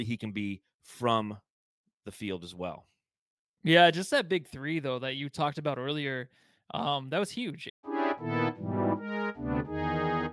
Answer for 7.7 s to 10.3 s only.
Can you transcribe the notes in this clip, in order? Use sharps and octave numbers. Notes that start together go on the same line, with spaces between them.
C#4 D4 E4 G4 G#4
A#2 D#3 B3 E4 A4
G#2 B2 E3 G3
G#3 A#4
D2 C3 A3 B3 D4
E2 D#3 D#4 G#4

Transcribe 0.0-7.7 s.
he can be from the field as well. Yeah, just that big three though that you talked about earlier. Um, that was huge.